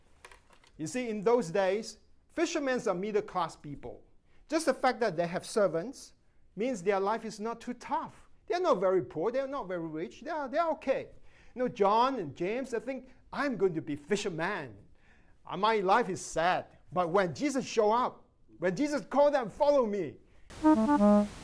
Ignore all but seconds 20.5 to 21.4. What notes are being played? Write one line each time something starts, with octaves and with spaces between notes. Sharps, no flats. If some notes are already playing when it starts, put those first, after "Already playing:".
D#4
A3
D4
G#3